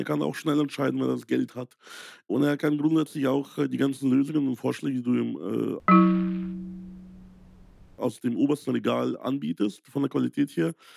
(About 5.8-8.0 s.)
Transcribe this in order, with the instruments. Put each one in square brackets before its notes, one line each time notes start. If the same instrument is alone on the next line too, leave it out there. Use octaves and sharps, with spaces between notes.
[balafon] F#3 E4